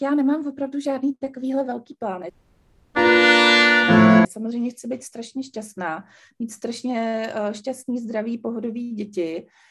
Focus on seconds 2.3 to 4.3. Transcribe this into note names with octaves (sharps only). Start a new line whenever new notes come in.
A#3 D4 F4 B4 A#5
A2 F3 A3 E4 F4 C#5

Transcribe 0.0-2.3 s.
já nemám opravdu žádný takovýhle velký plány.